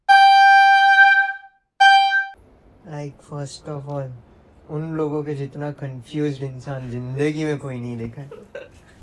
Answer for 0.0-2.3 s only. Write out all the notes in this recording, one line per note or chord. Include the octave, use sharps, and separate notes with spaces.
G5
G5